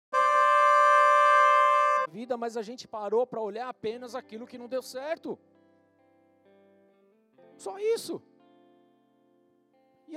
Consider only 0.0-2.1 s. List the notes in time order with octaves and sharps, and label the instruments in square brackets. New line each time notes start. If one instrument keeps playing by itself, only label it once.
[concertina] C5 D5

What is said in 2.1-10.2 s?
vida, mas a gente parou para olhar apenas aquilo que não deu certo. Só isso. E